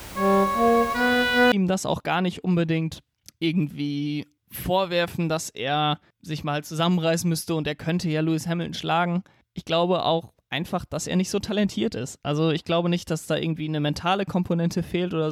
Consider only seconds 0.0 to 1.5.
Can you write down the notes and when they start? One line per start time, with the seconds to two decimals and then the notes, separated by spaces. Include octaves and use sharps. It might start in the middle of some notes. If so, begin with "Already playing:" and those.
0.16 G3 C#5
0.55 A#3
0.94 B3 B4
1.33 B3